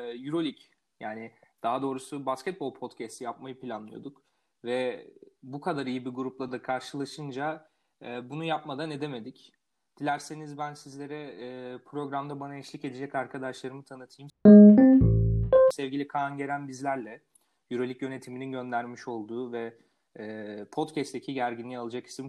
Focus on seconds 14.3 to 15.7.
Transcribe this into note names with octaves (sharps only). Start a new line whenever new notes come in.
G#3
C4
A1
C5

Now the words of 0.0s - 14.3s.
Euroleague yani daha doğrusu basketbol podcast yapmayı planlıyorduk. Ve bu kadar iyi bir grupla da karşılaşınca e, bunu yapmadan edemedik. Dilerseniz ben sizlere e, programda bana eşlik edecek arkadaşlarımı tanıtayım.